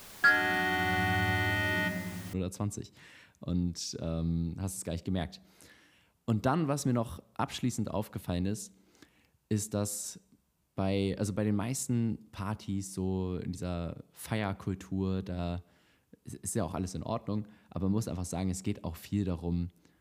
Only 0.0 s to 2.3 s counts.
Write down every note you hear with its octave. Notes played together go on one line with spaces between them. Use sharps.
F2 G#2 F#3 D4 F#4 D#5 F6 G#6